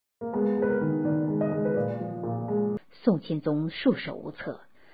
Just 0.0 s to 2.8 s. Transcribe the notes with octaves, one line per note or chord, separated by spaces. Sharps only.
A#3
G#3 B3
G#3
B4
A#4
D#3
D#3 D5
G#3
D#5
G#3
B4
A#2 D5
F3
A#2
G#3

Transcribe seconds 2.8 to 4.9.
宋钦宗束手无策。